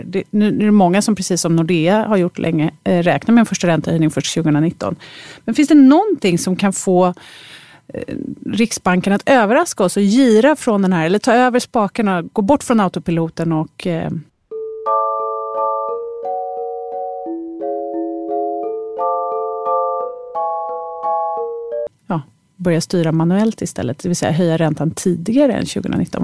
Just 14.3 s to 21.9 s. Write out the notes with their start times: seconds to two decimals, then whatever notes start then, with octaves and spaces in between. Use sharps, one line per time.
14.51 A4
14.86 C#5 E5 A5 D6
15.20 A4
15.54 C#5 E5 A5 D6
15.89 A#4
16.23 C#5 F#5
16.57 A#4
16.92 C#5 F#5
17.26 E4
17.60 G#4 C#5 F5
17.94 E4
18.28 G#4 C#5 F5
18.63 A4
18.97 C5 F5 A5 D6
19.32 A4
19.66 C5 F5 A5 D6
20.00 B4
20.35 E5 G#5 C#6
20.69 B4
21.03 E5 G#5 C#6
21.37 A#4
21.72 D5